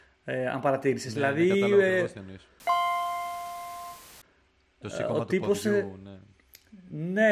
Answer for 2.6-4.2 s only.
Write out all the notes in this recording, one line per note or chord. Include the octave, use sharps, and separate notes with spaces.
F5 C6